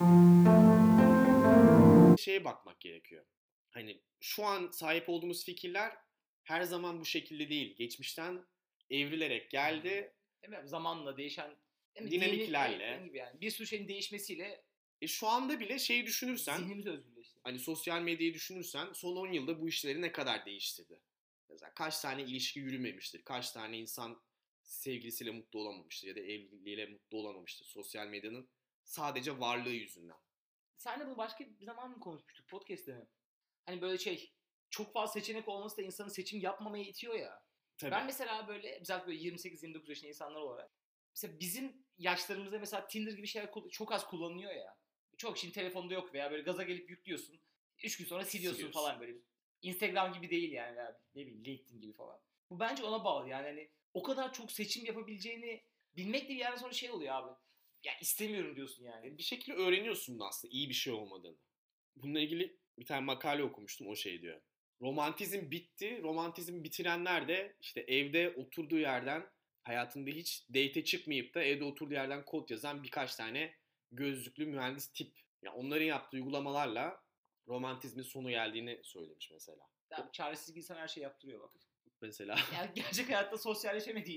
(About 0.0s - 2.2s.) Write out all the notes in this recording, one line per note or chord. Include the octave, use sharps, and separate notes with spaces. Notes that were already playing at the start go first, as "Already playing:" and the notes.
Already playing: F3
A3
C4
C4
A3
A#3
E3
D3
F3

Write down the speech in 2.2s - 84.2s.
şeye bakmak gerekiyor. Hani şu an sahip olduğumuz fikirler her zaman bu şekilde değil. Geçmişten evrilerek geldi. Değil mi? Zamanla değişen? Dinamiklerle. Gibi yani. Bir sürü şeyin değişmesiyle E şu anda bile şeyi düşünürsen zihnimiz özgürleşti. hani sosyal medyayı düşünürsen son 10 yılda bu işleri ne kadar değiştirdi? Mesela kaç tane ilişki yürümemiştir? Kaç tane insan sevgilisiyle mutlu olamamıştır ya da evliliğiyle mutlu olamamıştır sosyal medyanın sadece varlığı yüzünden. Senle bunu başka bir zaman mı konuşmuştuk? Podcast'te mi? Hani böyle şey çok fazla seçenek olması da insanı seçim yapmamaya itiyor ya. Tabii. Ben mesela böyle mesela böyle 28-29 yaşında insanlar olarak mesela bizim yaşlarımızda mesela Tinder gibi şeyler çok az kullanılıyor ya. Çok şimdi telefonda yok veya böyle gaza gelip yüklüyorsun. 3 gün sonra siliyorsun, Siliyorsun. falan böyle. Instagram gibi değil yani veya ne bileyim LinkedIn gibi falan. Bu bence ona bağlı yani hani o kadar çok seçim yapabileceğini bilmek de bir yerden sonra şey oluyor abi. Ya istemiyorum diyorsun yani. Bir şekilde öğreniyorsun da aslında iyi bir şey olmadığını. Bununla ilgili bir tane makale okumuştum o şey diyor. Romantizm bitti. Romantizm bitirenler de işte evde oturduğu yerden hayatında hiç date çıkmayıp da evde oturduğu yerden kod yazan birkaç tane gözlüklü mühendis tip. Ya onların yaptığı uygulamalarla romantizmin sonu geldiğini söylemiş mesela. Ya, çaresiz insan her şey yaptırıyor bak. Mesela Yani gerçek hayatta sosyalleşemediği